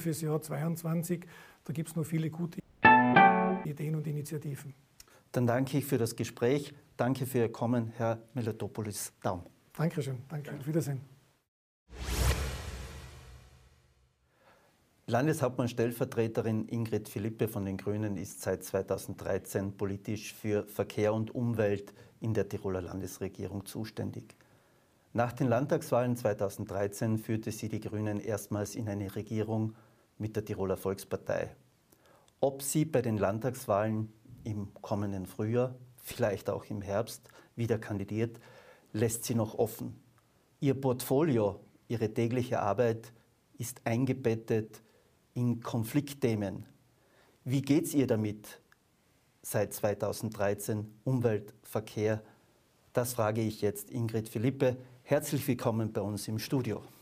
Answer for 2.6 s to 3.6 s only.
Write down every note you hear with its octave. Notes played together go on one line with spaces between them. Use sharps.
B2 A4 A5
F#3 A3 G4 G5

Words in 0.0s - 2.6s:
fürs Jahr 2022. Da gibt es noch viele gute